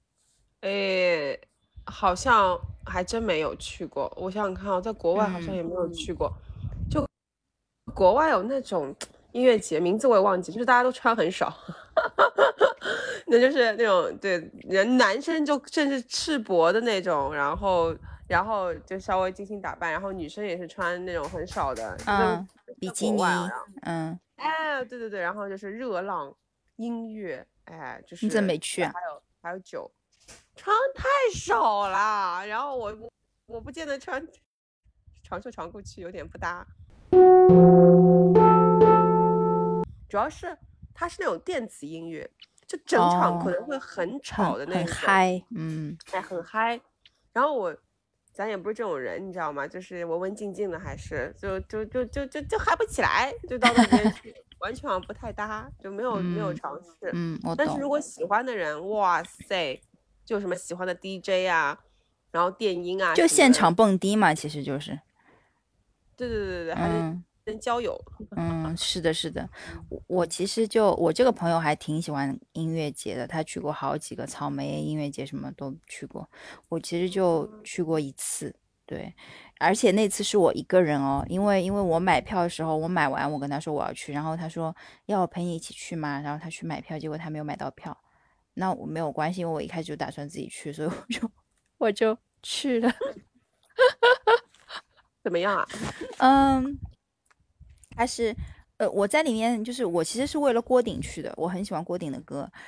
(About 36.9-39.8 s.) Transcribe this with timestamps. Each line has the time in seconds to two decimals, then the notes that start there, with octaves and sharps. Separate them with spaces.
37.13 F#4
37.49 F3
38.35 A4
38.81 A4